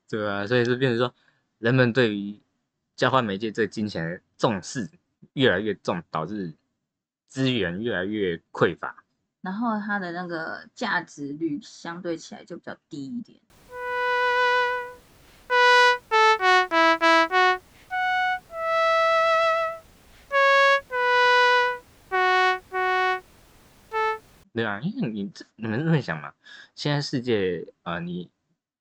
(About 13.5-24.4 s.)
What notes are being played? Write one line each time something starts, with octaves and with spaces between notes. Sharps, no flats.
B4
B4
A4
F#4
E4
E4
F#4
F#5
E5
C#5
B4
F#4
F#4
A4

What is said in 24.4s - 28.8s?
对啊，因为你这你们这么想嘛，现在世界呃，你